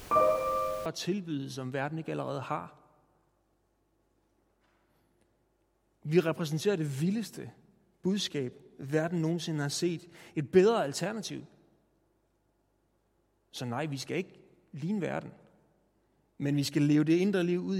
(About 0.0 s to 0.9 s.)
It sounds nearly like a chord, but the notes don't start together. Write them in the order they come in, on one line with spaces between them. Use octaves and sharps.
D6 D#5 C5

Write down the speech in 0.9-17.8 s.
at tilbyde, som verden ikke allerede har? Vi repræsenterer det vildeste budskab, verden nogensinde har set. Et bedre alternativ. Så nej, vi skal ikke ligne verden. Men vi skal leve det indre liv ud